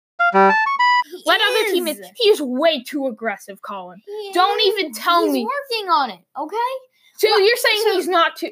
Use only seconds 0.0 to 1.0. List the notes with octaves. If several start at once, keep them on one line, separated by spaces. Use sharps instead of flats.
F5
G3
A5
C#6
B5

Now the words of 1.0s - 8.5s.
He Let other teammates. He is way too aggressive, Colin. He Don't is. even tell he's me. He's working on it. Okay. So Well, you're saying so- he's not too?